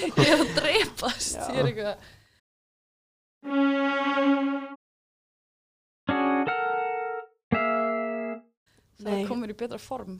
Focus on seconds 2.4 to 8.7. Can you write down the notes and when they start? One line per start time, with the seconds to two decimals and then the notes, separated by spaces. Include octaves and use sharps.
3.47 C#4
6.09 C#4 D4 F#4 G#4
6.47 A4 A#4 F#5 F6
7.52 A#3 G#4 E5 F5